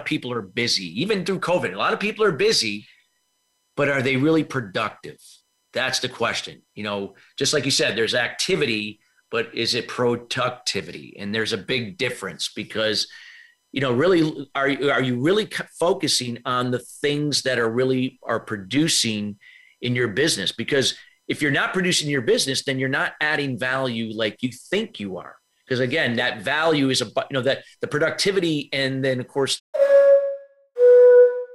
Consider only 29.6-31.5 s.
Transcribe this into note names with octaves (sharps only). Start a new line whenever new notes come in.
D#5
C#5
B4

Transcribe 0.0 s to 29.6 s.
people are busy. Even through COVID, a lot of people are busy, but are they really productive? That's the question. You know, just like you said, there's activity, but is it productivity? And there's a big difference because, you know, really, are are you really focusing on the things that are really are producing in your business? Because if you're not producing your business, then you're not adding value like you think you are. Because again, that value is a you know that the productivity and then of course